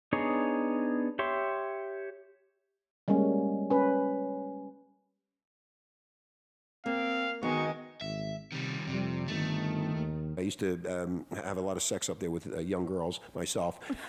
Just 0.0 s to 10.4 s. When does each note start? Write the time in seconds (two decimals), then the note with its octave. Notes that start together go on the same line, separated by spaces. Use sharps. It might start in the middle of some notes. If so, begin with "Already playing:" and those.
0.13 B3 D4 D#4 G#4 C#5
1.19 G4 C#5 E5 C6
3.08 G3 G#3 A#3 C#4
3.70 C#4 B4
6.86 A#3 C4 F5
7.43 D#3 G#3 B3 D#4 F#4 C#6
8.01 G#1 E5
8.52 C3 D#3 G3
8.87 F2 C3 G3
9.28 G1 D#3 A3
9.95 D#2